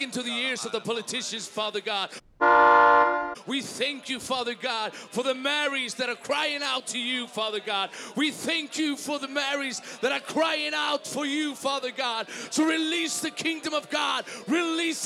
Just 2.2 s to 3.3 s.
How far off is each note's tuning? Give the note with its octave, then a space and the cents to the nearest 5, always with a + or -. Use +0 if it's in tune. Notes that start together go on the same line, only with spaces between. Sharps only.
D4 +0 F4 +0 A#4 +30